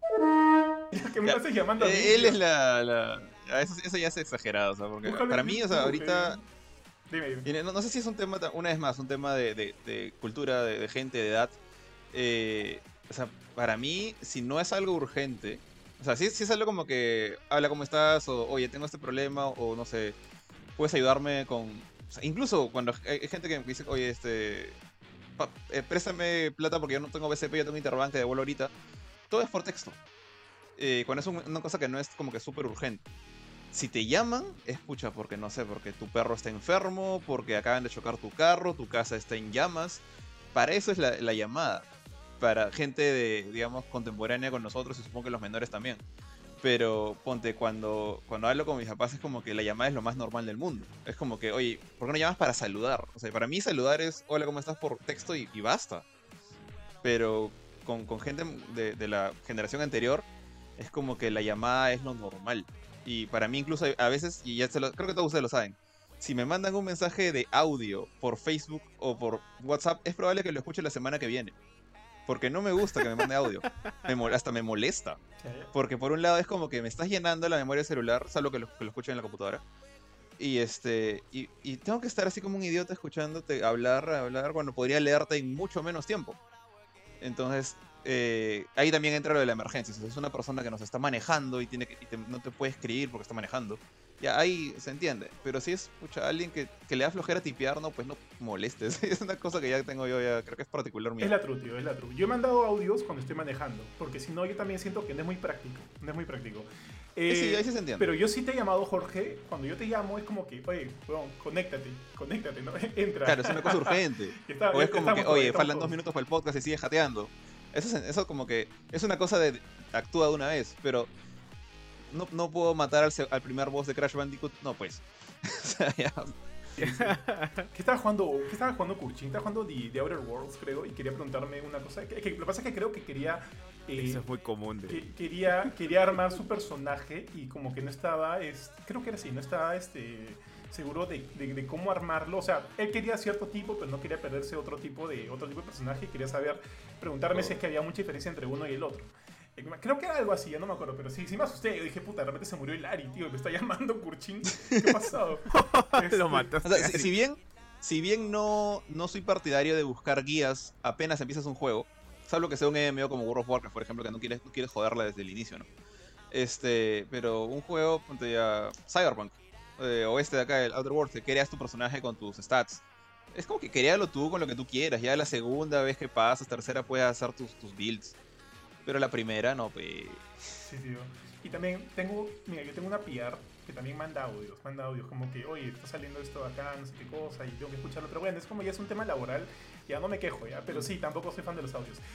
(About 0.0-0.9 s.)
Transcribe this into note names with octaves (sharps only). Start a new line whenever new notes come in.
E5
A4
D#4